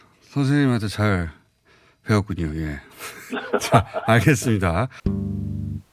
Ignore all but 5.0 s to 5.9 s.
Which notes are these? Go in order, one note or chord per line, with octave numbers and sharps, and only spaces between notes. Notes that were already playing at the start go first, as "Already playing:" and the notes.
D2 G2 G3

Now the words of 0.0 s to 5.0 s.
선생님한테 잘 배웠군요. 예. 자, 알겠습니다.